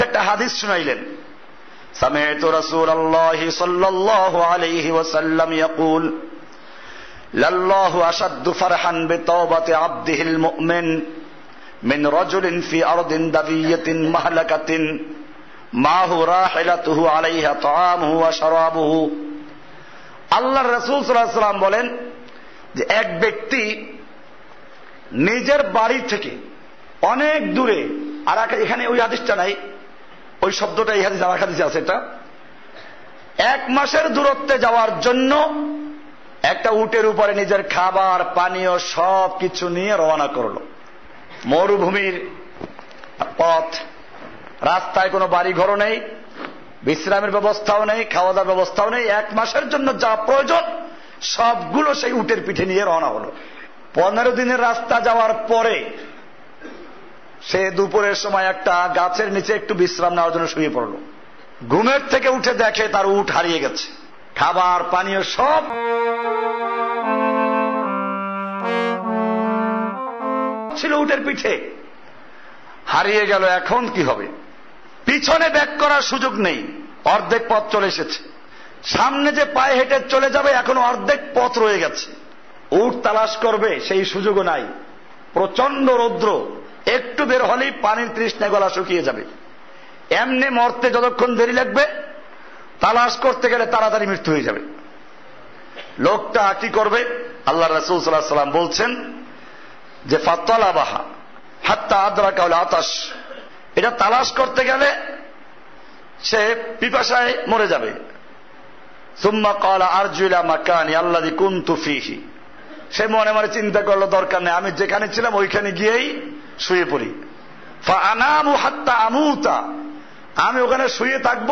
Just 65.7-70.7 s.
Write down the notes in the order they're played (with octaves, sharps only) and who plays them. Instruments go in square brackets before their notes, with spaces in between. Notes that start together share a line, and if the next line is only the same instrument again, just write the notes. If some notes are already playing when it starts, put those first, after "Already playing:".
Already playing: [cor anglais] A#3
[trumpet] A#4
A4
G4
[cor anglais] A3 [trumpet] C4
[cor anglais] A3
G3
[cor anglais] F#3 [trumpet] A#3
[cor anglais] F#3 [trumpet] A3
[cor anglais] G3
C4
A#3
[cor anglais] A3 [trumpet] C4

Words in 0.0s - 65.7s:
একটা হাদিস শুনাইলেন سمعت رسول الله صلى الله عليه وسلم يقول لله أشد فرحا بتوبة عبده المؤمن من رجل في أرض دبية مهلكة معه راحلته عليها طعامه وشرابه আল্লাহ রসুল সাল্লাম বলেন যে এক ব্যক্তি নিজের বাড়ি থেকে অনেক দূরে আর এখানে ওই হাদিসটা নাই। ওই শব্দটা এই হাদিস আমার হাদিসে আছে এটা। এক মাসের দূরত্বে যাওয়ার জন্য একটা উটের উপরে নিজের খাবার, পানীয় সব কিছু নিয়ে রওনা করল। মরুভূমির পথ, রাস্তায় কোনো বাড়ি ঘরও নেই, বিশ্রামের ব্যবস্থাও নেই খাওয়া দাওয়ার ব্যবস্থাও নেই। এক মাসের জন্য যা প্রয়োজন, সবগুলো সেই উটের পিঠে নিয়ে রওনা হলো। পনেরো দিনের রাস্তা যাওয়ার পরে সে দুপুরের সময় একটা গাছের নিচে একটু বিশ্রাম নেওয়ার জন্য শুয়ে পড়ল। ঘুমের থেকে উঠে দেখে তার উঠ হারিয়ে গেছে। খাবার, পানীয় সব